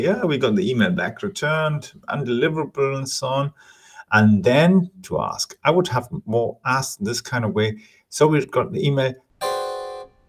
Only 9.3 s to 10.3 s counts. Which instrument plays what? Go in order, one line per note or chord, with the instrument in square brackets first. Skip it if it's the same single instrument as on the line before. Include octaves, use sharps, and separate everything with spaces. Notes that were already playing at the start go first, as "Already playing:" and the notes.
[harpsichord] F#4 G#4 B4 C5 D5 G5